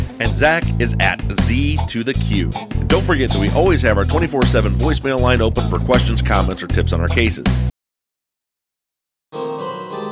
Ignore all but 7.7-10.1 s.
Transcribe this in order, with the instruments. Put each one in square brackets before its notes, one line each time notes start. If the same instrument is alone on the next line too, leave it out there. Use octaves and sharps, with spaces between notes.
[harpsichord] D#3 F3 A3 A#3 C4
F#3 B4 C5 B5 C6
D#3 G#3 G4 A5